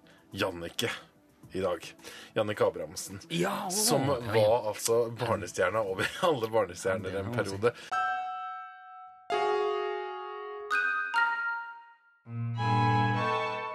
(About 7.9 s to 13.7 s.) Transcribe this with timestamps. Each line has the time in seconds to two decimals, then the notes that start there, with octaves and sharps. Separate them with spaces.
7.92 F#5 E6 G6
9.30 F#4 G#4 F5
10.71 D#6 F#6 G6 D#7
11.14 A#5 F6 A#6
12.26 A#2
12.56 G2 A#2 A4 G#5 B5
13.14 A4 B4 D#5 G5 A5 C#6